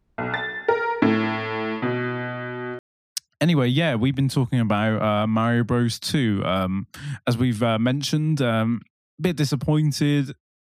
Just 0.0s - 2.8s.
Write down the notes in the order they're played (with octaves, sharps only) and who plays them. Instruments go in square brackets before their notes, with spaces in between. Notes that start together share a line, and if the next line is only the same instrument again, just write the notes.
[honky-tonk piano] B1
A6
A#4
A2
B2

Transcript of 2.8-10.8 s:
Anyway, yeah, we've been talking about uh, Mario Bros. 2. Um, as we've uh, mentioned, um, a bit disappointed